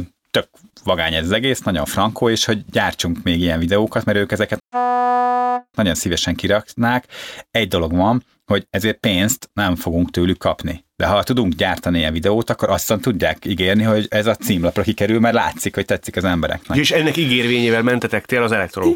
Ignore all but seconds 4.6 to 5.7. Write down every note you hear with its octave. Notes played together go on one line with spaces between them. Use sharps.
B3